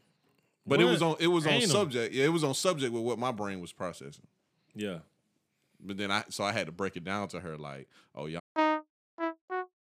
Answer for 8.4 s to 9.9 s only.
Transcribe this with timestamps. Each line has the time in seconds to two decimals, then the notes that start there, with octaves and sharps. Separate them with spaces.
8.57 D#4
9.19 E4
9.51 F#4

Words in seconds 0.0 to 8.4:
But it was on it was on subject. Yeah, it was on subject with what my brain was processing. Yeah. But then I so I had to break it down to her like, "Oh yeah,